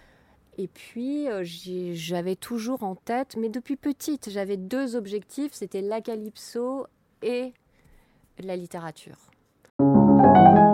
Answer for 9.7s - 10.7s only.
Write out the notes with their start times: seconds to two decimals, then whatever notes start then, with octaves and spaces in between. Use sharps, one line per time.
9.79 C#3
9.94 C#2
10.08 C#3
10.19 G5
10.23 G1 G#5
10.35 E3 F#5
10.45 G5
10.53 G#3 G#5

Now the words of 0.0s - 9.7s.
Et puis, euh, j'avais toujours en tête, mais depuis petite, j'avais deux objectifs, c'était la calypso et la littérature.